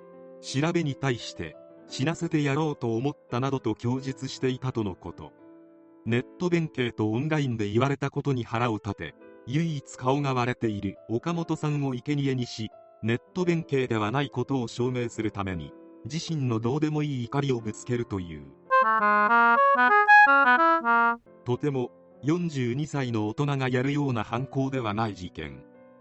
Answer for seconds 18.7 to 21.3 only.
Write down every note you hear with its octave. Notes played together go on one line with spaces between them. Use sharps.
C5
A3
G#3
A#3
C#5
B3
G#4
G#5
C#4
B3
E4
A#3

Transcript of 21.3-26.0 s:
とても 42歳の大人がやるような犯行ではない事件。